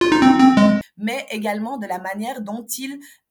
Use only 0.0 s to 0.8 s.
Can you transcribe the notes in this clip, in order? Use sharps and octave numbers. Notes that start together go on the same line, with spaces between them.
F4
D#4
C4
C4
G#3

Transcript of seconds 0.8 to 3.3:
mais également de la manière dont ils